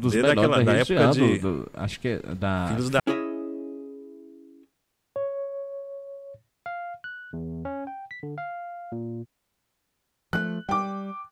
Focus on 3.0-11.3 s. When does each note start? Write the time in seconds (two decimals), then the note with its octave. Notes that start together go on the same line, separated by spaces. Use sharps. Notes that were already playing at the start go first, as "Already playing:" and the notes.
3.07 C#4 E4 G#4 C#5 D#5 E5
5.16 C#5
6.66 F5
7.04 F#6
7.33 E2
7.65 C#4
7.87 G5
8.11 B6
8.23 D3
8.38 F5
8.92 A#2
10.33 F3 G3 A3 F#6
10.69 G3 G5 D6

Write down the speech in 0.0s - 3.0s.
dos melhores daquela, da, da época de do, do, acho que é da Filhos da,